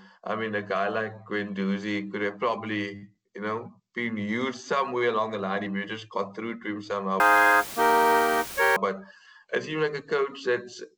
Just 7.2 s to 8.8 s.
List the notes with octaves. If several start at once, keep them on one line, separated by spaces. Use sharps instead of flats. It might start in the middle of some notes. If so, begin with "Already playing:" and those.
Already playing: D#4 G#4 C5 F5 G#5
A#3 D#4 G4 A#4
G4 A#4 C#5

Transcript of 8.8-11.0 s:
But it seems like a coach that's